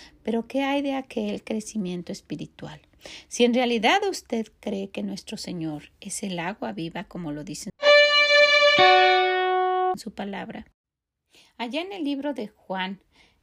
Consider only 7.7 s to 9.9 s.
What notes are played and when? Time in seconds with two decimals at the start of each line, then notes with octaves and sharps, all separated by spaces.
7.84 D5
8.79 F#4